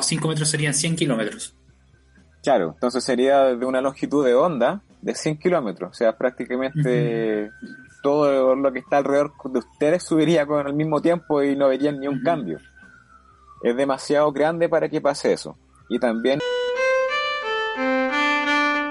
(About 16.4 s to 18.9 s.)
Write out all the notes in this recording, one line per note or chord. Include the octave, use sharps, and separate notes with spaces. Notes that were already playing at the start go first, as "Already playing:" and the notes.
Already playing: B4
C5
D5
A4
C4
D4
D4